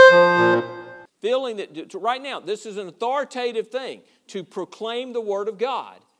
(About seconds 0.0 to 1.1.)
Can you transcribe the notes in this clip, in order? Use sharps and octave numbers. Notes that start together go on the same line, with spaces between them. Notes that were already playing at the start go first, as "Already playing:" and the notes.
Already playing: C5
F3
A#2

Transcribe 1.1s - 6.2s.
feeling that right now this is an authoritative thing to proclaim the Word of God